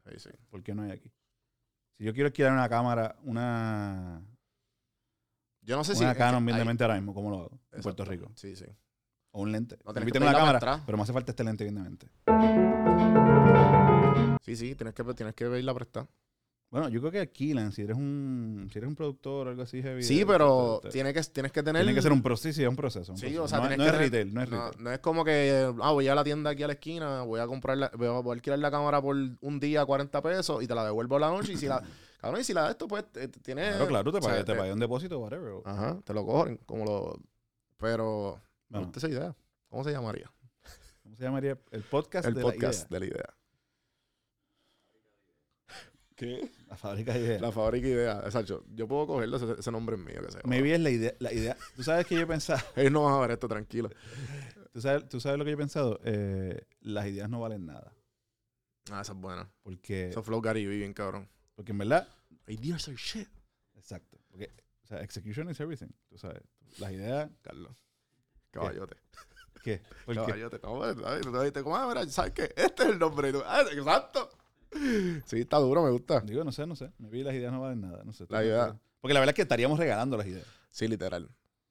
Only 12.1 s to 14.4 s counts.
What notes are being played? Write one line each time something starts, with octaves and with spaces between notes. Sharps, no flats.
A3 A4
A3
F#3
A3
F3 A4
A3
C#3 A4
C#3 A#4
A4
G2 A#4
D3 A4
G2 A4
F3 G#4
C#3 G#4
A#3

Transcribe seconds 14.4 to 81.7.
Sí, sí, tienes que, tienes que verla prestar. Bueno, yo creo que alquilan, si eres un, si eres un productor o algo así heavy. Sí, pero tiene que, tienes que tener... tiene que ser un proceso, sí, es un proceso. un Sí, proceso. o sea, no, tienes no que es retail, no es retail. no es como que, ah, voy a la tienda aquí a la esquina, voy a comprar la, voy a, a alquilar la cámara por un día 40 pesos y te la devuelvo la noche y si la, cabrón, y si la de esto, pues, eh, tiene... Claro, claro, te o sea, pagué, te pagué un depósito, whatever. Ajá, te lo cogen, como lo... Pero, Bueno. esa idea. ¿Cómo se llamaría? ¿Cómo se llamaría? El podcast El de podcast la idea. de la idea. ¿Qué? La fábrica de ideas. La fábrica idea. Exacto. Yo puedo cogerlo, ese, ese nombre es mío, que sea. Maybe es la idea, la idea. Tú sabes que yo he pensado, Ellos no van a ver esto tranquilo. tú sabes, tú sabes lo que yo he pensado, Eh, las ideas no valen nada. Ah, esa es buena. Porque, Eso flow Gary bien cabrón. porque en verdad, Ideas are shit. exacto. Porque, o sea, execution is everything. Tú sabes, las ideas, Carlos. Caballote. ¿qué? Porque, Caballote. No, te dijiste, ¿cómo es? Mira, ¿sabes qué? Este es el nombre. Y tú, ah, exacto. Sí, está duro, me gusta. digo, no sé, no sé. Maybe las ideas no valen nada. No sé. La idea. Porque la verdad es que estaríamos regalando las ideas. Sí, literal.